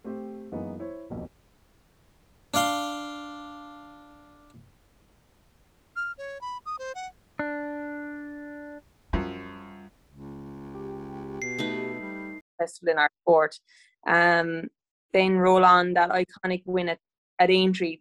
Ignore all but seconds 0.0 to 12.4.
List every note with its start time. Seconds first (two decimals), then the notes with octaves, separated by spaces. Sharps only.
0.04 A3 C4 G4 C5
0.52 F#2 E3 G#3 A#3 B3 D#4
0.80 E4 C5 C#5
1.10 D#1 B1 F2
2.54 D4 D5 F5 C6
5.96 F6
6.18 C#5
6.41 B5
6.66 D#6
6.79 C5
6.95 F#5
7.39 D4
9.13 F#2 F3 G3
10.10 C#2
10.74 G4
11.42 B2 C7
11.58 A3 D#4 B4
12.01 G3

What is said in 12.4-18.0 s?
festival in our sport. Um, then roll on that iconic win at, at Aintree.